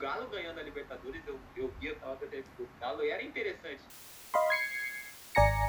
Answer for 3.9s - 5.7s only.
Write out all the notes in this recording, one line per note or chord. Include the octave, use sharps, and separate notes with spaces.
D#5 F5 B5 C6
G#6 C7 C#7
G#1 D5 G#5 A#5 A#6 C#7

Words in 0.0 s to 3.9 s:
Galo ganhando a Libertadores, eu, eu vi, eu tava tentando o Galo, e era interessante,